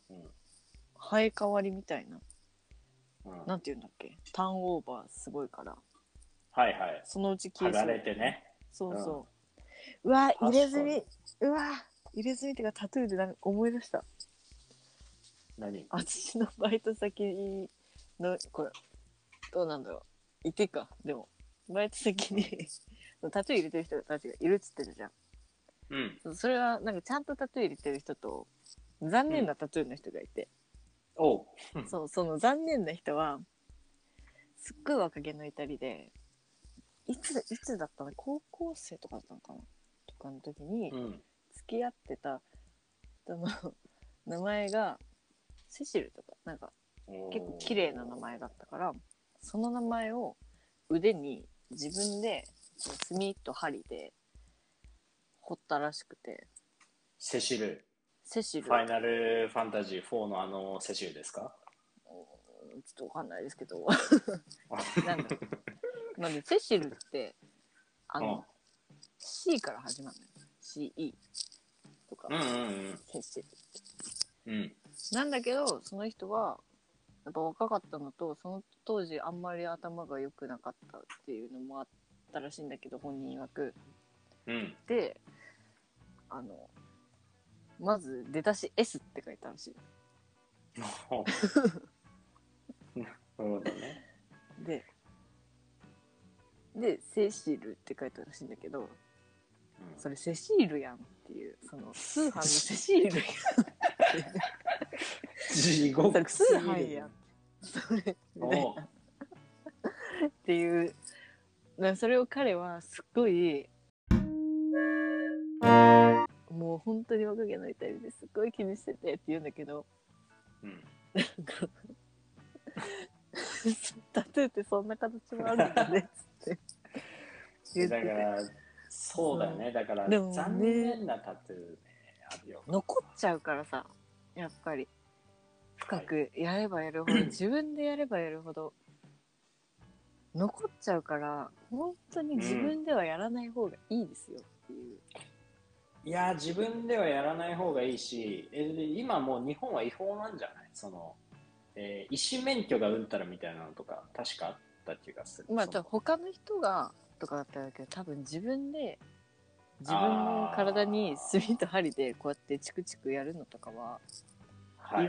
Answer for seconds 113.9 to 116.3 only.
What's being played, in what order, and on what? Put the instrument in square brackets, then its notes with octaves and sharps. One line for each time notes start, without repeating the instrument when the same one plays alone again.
[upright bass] D#4
[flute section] C#5 D5 E5
[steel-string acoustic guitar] A#2 A#4 D5 [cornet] A#3 [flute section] D4 F4 A#5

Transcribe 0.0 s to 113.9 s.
うん。生え変わりみたいなうん、なんて言うんだっけ？ターンオーバーすごいからはいはい。そのうち消えそう。れてね。そうそう、うわ入れ墨。確う。わ入れ墨っていうかタトゥーでなんか思い出した。何？私のバイト先のこれどうなんだろう。言ってかでも。バイト先にタトゥー入れてる人たちがいるっつってるじゃん。うん。それはなんかちゃんとタトゥー入れてる人と残念なタトゥーの人がいて、おう。そうその残念な人はすっごい若気の至りでいついつだったの？高校生とかだったのかな？とかの時にうん。付き合ってた人の名前がセシルとかなんか結構綺麗な名前だったからその名前を腕に自分で墨と針で彫ったらしくて。セシル。セシル。ファイナルファンタジー4のあのセシルですか？うんちょっとわかんないですけど。なんだなんでセシルってあの、C から始まるのよ CE とか、うんうんうん。セシルうん。なんだけどその人はやっぱ若かったのとその当時あんまり頭が良くなかったっていうのもあったらしいんだけど本人曰くうん。であの まず出だし S って書いたらしい なるほどね。ででセシルって書いたらしいんだけどそれセシールやんっていうその通販の セシールやん地獄。それ通販やん。それおう。っていうなそれを彼はすっごい